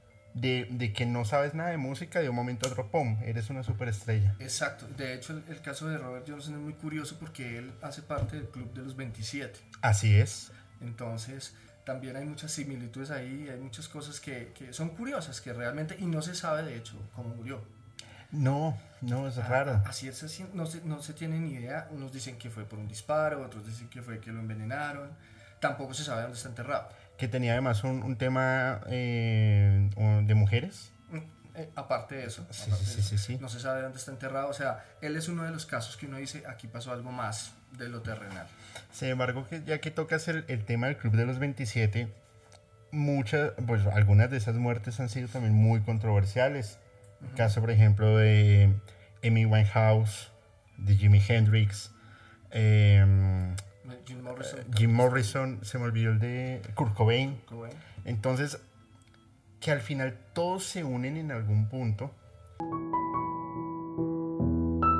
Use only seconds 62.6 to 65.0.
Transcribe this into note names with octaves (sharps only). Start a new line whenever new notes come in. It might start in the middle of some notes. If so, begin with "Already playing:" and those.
Already playing: E3 G#5
E3 C#6
B5
E3 C#6
E3
E3
E2
E6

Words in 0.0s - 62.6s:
de, de que no sabes nada de música, de un momento a otro, ¡pum! Eres una superestrella. Exacto. De hecho, el, el caso de Robert Johnson es muy curioso porque él hace parte del club de los 27. Así es. Entonces, también hay muchas similitudes ahí, hay muchas cosas que, que son curiosas, que realmente, y no se sabe de hecho cómo murió. No, no, es raro. Ah, Así es, así, no se, no se tiene ni idea. Unos dicen que fue por un disparo, otros dicen que fue que lo envenenaron. Tampoco se sabe dónde está enterrado. Que tenía además un, un tema eh, de mujeres. Mm, eh, aparte de eso, Sí, aparte sí, de sí, eso, sí, sí. no se sabe dónde está enterrado. O sea, él es uno de los casos que uno dice, aquí pasó algo más de lo terrenal. Sin embargo, que ya que tocas el, el tema del Club de los 27, muchas, pues algunas de esas muertes han sido también muy controversiales. El caso, por ejemplo, de Amy Winehouse, de Jimi Hendrix, em, Jim Morrison. Jim Morrison, se me olvidó el de Kurt Cobain. Cobain. Entonces, que al final todos se unen en algún punto.